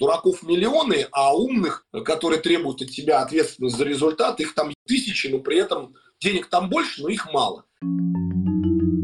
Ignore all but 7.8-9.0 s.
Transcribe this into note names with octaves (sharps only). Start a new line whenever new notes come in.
F3 C#4
F3
F#2
F#3
F2 D#4
F2 E4
F3 D#4